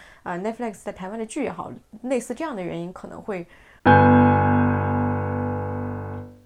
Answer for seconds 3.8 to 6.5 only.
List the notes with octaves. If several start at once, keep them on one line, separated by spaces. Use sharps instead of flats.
G1 B3 G#5 G6